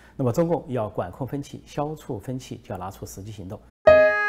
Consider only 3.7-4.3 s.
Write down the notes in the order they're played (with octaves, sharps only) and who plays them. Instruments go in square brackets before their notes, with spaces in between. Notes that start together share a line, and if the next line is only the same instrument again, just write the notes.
[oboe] G#4 [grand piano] D#5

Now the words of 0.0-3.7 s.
那么中共要管控分歧、消除分歧，就要拿出实际行动。